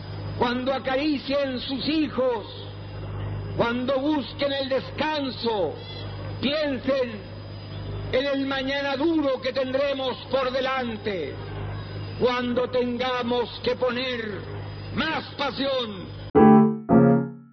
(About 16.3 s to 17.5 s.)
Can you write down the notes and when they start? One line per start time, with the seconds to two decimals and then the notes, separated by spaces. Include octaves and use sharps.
16.35 D3 A3 E4 G4
16.89 C#3 F3 A#3 C#4